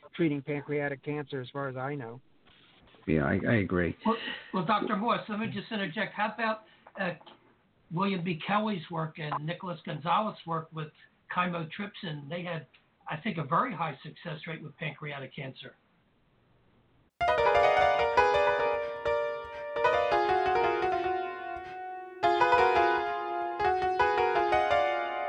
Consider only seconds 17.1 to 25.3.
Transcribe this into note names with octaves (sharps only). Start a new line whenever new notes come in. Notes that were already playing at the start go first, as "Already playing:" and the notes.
F5
B4 D#5
A#4 D5
G#4 B4
D5 F5
D#5 F#5
F#5
D5 F5
A#4 D5
G#4 B4
D5
B4
A#4 D5
A#4 D5
A#4 D5
B4 D#5
D5 F5
F4 G#4
F#4
F#4
A#4
F4 G#4
F#4
F4
F#4
F4 G#4
G#4 B4
B4
F#4 A#4
F4 G#4
G#4
F#4
F#4
G#4 B4
F#4 A#4
F4 G#4
D#5 F#5
D5 F5